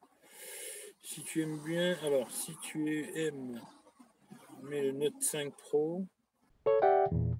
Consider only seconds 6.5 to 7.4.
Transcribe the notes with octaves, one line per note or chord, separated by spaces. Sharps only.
A4 C#5
G4 D5 E5 F#5 G5
E2 A#2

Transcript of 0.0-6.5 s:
Si tu aimes bien, alors si tu aimes mais le Note 5 Pro,